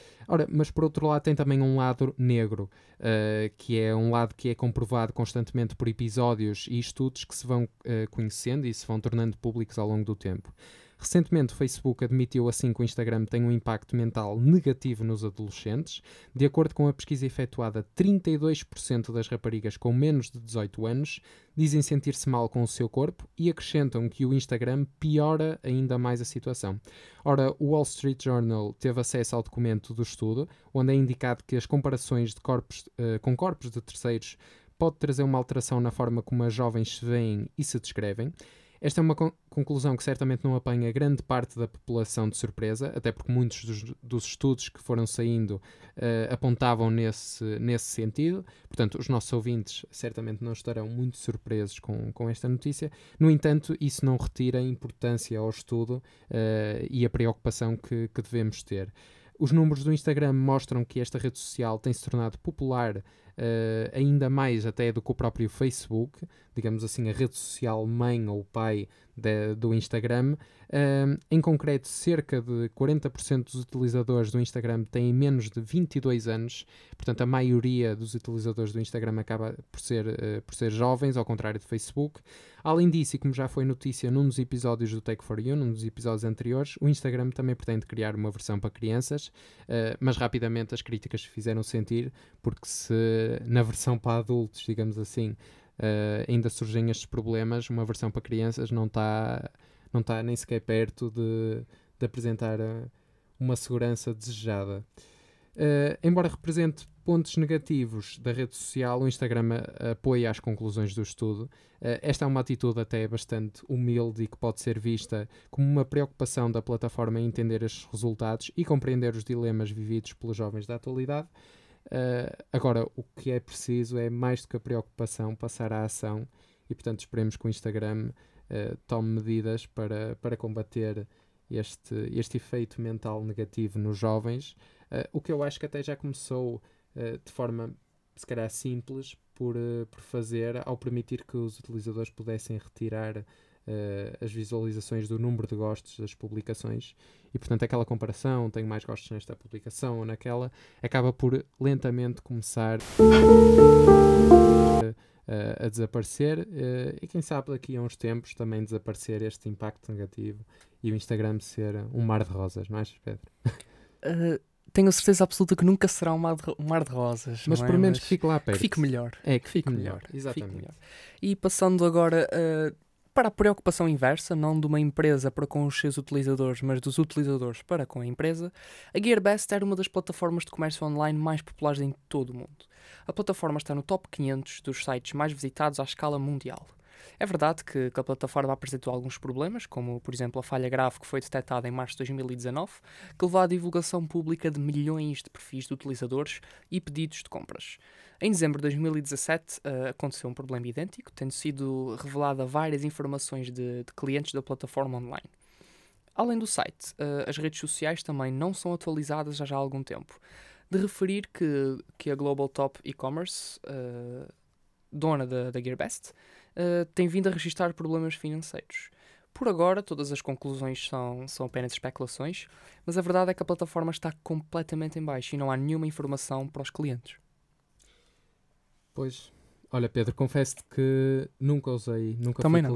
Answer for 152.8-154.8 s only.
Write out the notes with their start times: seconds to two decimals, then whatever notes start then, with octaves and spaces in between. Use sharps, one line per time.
152.99 D2 A4
153.22 A4
153.28 D2 A#4
153.58 D3 A4
153.87 A3 G4
154.16 D2
154.31 F4
154.45 D2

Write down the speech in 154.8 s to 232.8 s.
uh, a desaparecer uh, e, quem sabe, daqui a uns tempos também desaparecer este impacto negativo e o Instagram ser um mar de rosas, não achas, Pedro? tenho a certeza absoluta que nunca será um mar de, um mar de rosas. Mas pelo é? menos que fique lá perto. Que fique melhor. É, que fique, melhor. melhor. Exatamente. Fique melhor. E passando agora uh, para a preocupação inversa, não de uma empresa para com os seus utilizadores, mas dos utilizadores para com a empresa, a GearBest era uma das plataformas de comércio online mais populares em todo o mundo. A plataforma está no top 500 dos sites mais visitados à escala mundial. É verdade que, a plataforma apresentou alguns problemas, como, por exemplo, a falha grave que foi detectada em março de 2019, que levou à divulgação pública de milhões de perfis de utilizadores e pedidos de compras. Em dezembro de 2017 uh, aconteceu um problema idêntico, tendo sido revelada várias informações de, de clientes da plataforma online. Além do site, uh, as redes sociais também não são atualizadas já há algum tempo. De referir que, que a Global Top E-Commerce, uh, dona da, da GearBest, uh, tem vindo a registrar problemas financeiros. Por agora, todas as conclusões são, são apenas especulações, mas a verdade é que a plataforma está completamente em baixo e não há nenhuma informação para os clientes. Pois, olha Pedro, confesso que nunca usei, nunca Também fui não.